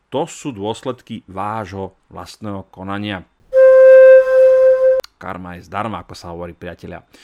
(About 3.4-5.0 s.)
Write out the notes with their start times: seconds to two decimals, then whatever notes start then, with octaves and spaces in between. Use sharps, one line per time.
3.53 C5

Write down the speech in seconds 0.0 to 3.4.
to sú dôsledky vášho vlastného konania.